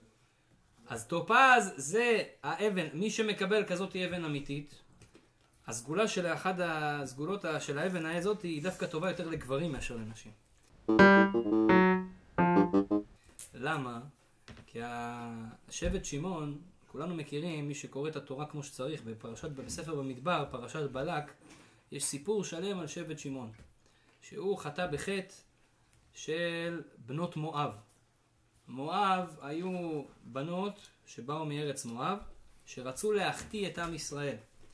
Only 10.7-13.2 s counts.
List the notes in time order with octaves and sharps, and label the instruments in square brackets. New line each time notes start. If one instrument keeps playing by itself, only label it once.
[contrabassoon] A2
[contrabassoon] A#2 [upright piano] G3
[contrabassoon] A2
A#2
G#2
A2
[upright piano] F#3
[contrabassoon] F2 [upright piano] F3
[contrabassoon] G2
G2
G#2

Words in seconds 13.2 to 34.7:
למה? כי השבט שמעון, כולנו מכירים, מי שקורא את התורה כמו שצריך, בפרשת, בספר במדבר, פרשת בלק, יש סיפור שלם על שבט שמעון, שהוא חטא בחטא של בנות מואב. מואב היו בנות שבאו מארץ מואב, שרצו להחטיא את עם ישראל.